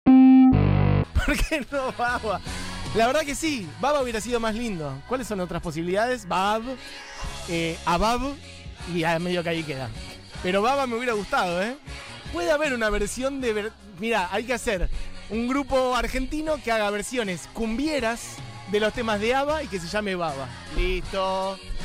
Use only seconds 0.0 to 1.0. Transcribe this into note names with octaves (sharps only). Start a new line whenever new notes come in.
C4
G1